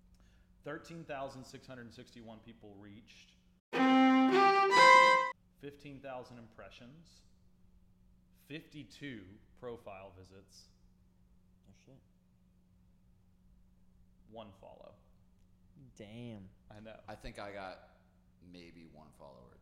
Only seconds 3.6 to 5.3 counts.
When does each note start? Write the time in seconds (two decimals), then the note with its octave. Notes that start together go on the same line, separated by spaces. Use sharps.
3.73 C4
4.30 G4
4.72 C5 B5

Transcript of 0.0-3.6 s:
Thirteen thousand six hundred sixty-one people reached,